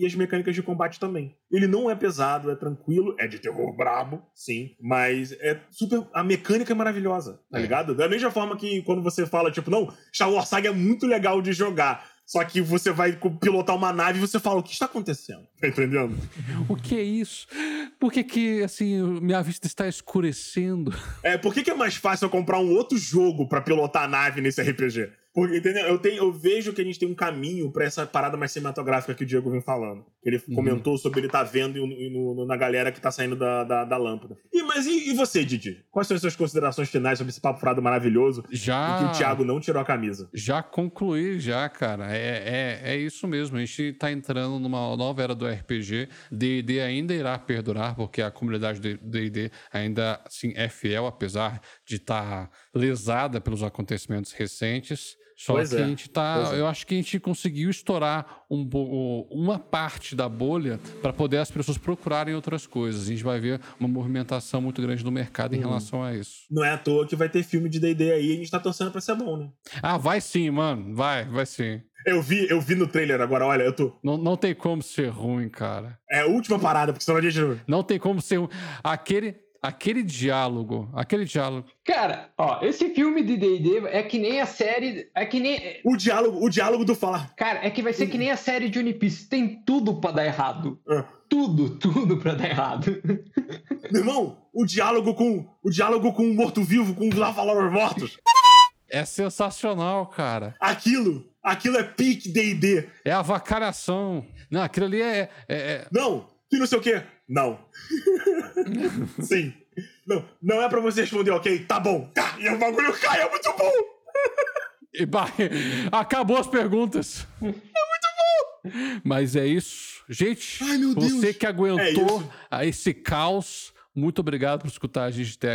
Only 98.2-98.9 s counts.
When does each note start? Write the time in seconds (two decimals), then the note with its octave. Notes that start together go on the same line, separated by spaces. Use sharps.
98.27 A#5
98.35 C6
98.43 B5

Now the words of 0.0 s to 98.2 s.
e as mecânicas de combate também. Ele não é pesado, é tranquilo, é de terror brabo, sim, mas é super. A mecânica é maravilhosa, tá é. ligado? Da mesma forma que quando você fala, tipo, não, Star Wars Saga é muito legal de jogar. Só que você vai pilotar uma nave e você fala, o que está acontecendo? Tá entendendo? o que é isso? Por que que, assim, minha vista está escurecendo? É, por que que é mais fácil eu comprar um outro jogo para pilotar a nave nesse RPG? Porque, entendeu? Eu, tenho, eu vejo que a gente tem um caminho para essa parada mais cinematográfica que o Diego vem falando. Ele uhum. comentou sobre ele tá vendo e no, na galera que tá saindo da, da, da lâmpada. E, mas e, e, você, Didi? Quais são as suas considerações finais sobre esse papo furado maravilhoso? Já. que o Thiago não tirou a camisa. Já concluí, já, cara. É, é, é isso mesmo. A gente tá entrando numa nova era do RPG. DD ainda irá perdurar, porque a comunidade do DD ainda assim, é fiel, apesar de estar tá lesada pelos acontecimentos recentes. Só pois que é. a gente tá. É. Eu acho que a gente conseguiu estourar um, uma parte da bolha para poder as pessoas procurarem outras coisas. A gente vai ver uma movimentação muito grande no mercado em uhum. relação a isso. Não é à toa que vai ter filme de DD aí, a gente tá torcendo pra ser bom, né? Ah, vai sim, mano. Vai, vai sim. Eu vi, eu vi no trailer agora, olha, eu tô. Não, não tem como ser ruim, cara. É a última parada, porque senão a gente. Não tem como ser ruim. Aquele aquele diálogo, aquele diálogo. Cara, ó, esse filme de D&D é que nem a série, é que nem o diálogo, o diálogo do falar. Cara, é que vai ser que nem a série de One Piece, tem tudo para dar errado. É. Tudo, tudo para dar errado. Meu irmão, o diálogo com o diálogo com o morto-vivo, com os lava mortos.